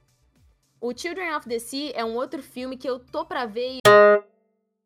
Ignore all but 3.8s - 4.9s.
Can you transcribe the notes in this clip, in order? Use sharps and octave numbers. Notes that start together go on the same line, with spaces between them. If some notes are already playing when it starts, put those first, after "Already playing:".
G#3